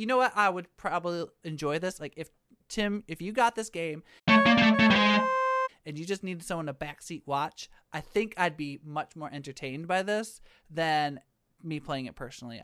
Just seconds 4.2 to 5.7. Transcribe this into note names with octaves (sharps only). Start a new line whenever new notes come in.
A3 C#5
A#3
D5
A#3
A3
C#5
A3
G3 B4
G#3 C5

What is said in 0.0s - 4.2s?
know what, I would probably enjoy this. Like, if Tim, if you got this game